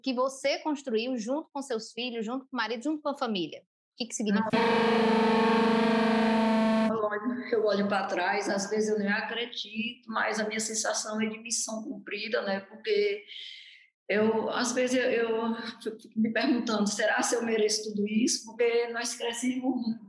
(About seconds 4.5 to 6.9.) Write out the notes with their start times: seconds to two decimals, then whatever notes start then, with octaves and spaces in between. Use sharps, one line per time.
4.53 A3 A#4